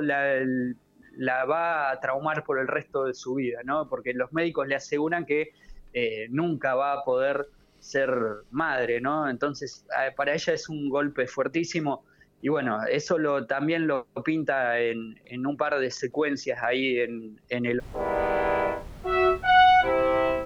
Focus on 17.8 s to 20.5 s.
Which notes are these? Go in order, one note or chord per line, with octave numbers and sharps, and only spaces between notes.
D#3 G3 G#3 B3 D4 E4
F#4 E5
F#5
C3 E4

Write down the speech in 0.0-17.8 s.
la, la, va a traumar por el resto de su vida, ¿no? Porque los médicos le aseguran que nunca va a poder ser madre, ¿no? Entonces, para ella es un golpe fuertísimo y bueno, eso lo, también lo pinta en, un par de secuencias ahí en, el